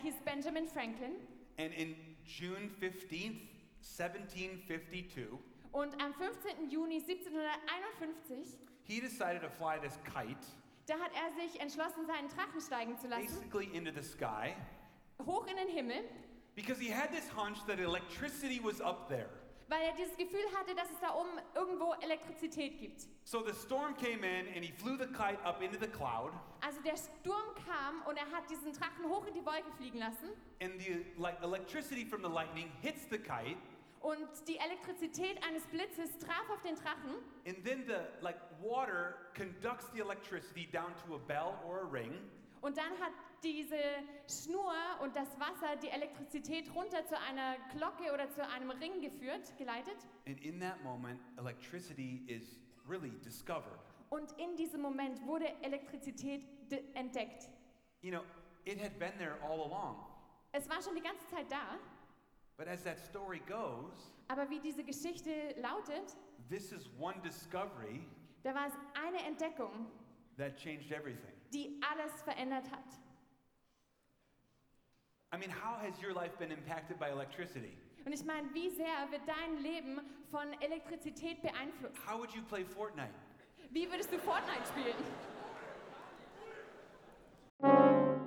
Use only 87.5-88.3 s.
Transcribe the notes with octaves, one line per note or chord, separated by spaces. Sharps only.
D2 D3 G3 C4 C#4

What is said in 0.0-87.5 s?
hieß Benjamin Franklin. and in June 15th, 1752, Und am 15. Juni 1751, he decided to fly this kite da hat er sich entschlossen, seinen Drachen steigen zu lassen, basically into the sky. Hoch in den Himmel, because he had this hunch that electricity was up there. weil er dieses Gefühl hatte, dass es da oben irgendwo Elektrizität gibt. So the storm came in and he flew the kite up into the cloud. Also der Sturm kam und er hat diesen Drachen hoch in die Wolke fliegen lassen. And the electricity from the lightning hits the kite und die Elektrizität eines Blitzes traf auf den Drachen and then the like water conducts the electricity down to a bell or a ring und dann hat diese Schnur und das Wasser die Elektrizität runter zu einer Glocke oder zu einem Ring geführt, geleitet. and in that moment electricity is really discovered. Und in diesem Moment wurde Elektrizität de- entdeckt. You know, it had been there all along. Es war schon die ganze Zeit da, But as that story goes, aber wie diese Geschichte lautet, this is one discovery da war es eine Entdeckung, that changed everything. die alles verändert hat. I mean, how has your life been impacted by electricity? Und ich meine, wie sehr wird dein Leben von Elektrizität beeinflusst? How would you play Fortnite? Wie würdest du Fortnite spielen?